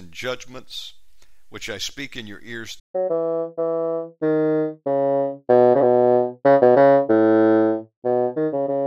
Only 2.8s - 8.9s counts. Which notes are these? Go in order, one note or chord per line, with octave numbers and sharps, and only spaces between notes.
F#3
E3
E3
D#3
C#3
B2
C#3
B2
C#3
B2
C#3
A2
B2
D#3
C#3
C#3